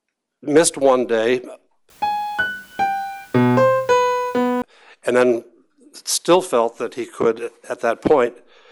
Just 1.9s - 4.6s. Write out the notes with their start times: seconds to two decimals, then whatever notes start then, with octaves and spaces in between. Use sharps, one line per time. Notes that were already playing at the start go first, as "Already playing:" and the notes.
2.02 G#5
2.39 F#6
2.79 G5
3.34 B2
3.57 C5
3.89 B4
4.35 B3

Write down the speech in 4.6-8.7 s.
and then still felt that he could at that point.